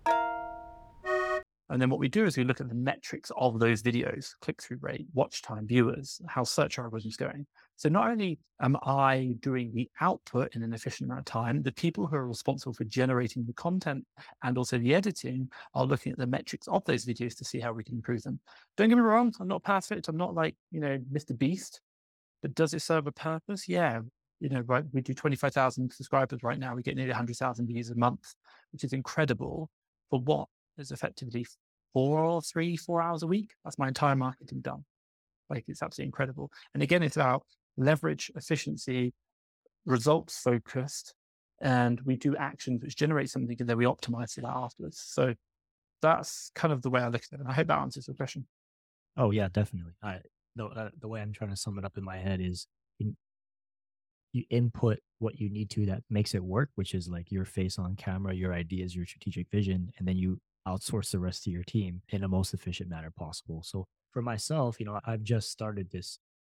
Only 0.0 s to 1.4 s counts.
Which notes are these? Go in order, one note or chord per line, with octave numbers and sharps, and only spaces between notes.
E4 A#4 F5 A#5
F#4 D#5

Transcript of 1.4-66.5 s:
And then what we do is we look at the metrics of those videos, click through rate, watch time, viewers, how search algorithms going. So not only am I doing the output in an efficient amount of time, the people who are responsible for generating the content and also the editing are looking at the metrics of those videos to see how we can improve them. Don't get me wrong, I'm not perfect. I'm not like, you know, Mr. Beast, but does it serve a purpose? Yeah. You know, right. We do 25,000 subscribers right now. We get nearly 100,000 views a month, which is incredible. For what? is effectively four or three, four hours a week. That's my entire marketing done. Like it's absolutely incredible. And again, it's about leverage, efficiency, results focused, and we do actions which generate something and then we optimize it afterwards. So that's kind of the way I look at it. And I hope that answers your question. Oh yeah, definitely. I the uh, the way I'm trying to sum it up in my head is in, you input what you need to that makes it work, which is like your face on camera, your ideas, your strategic vision, and then you outsource the rest of your team in the most efficient manner possible. So for myself, you know, I've just started this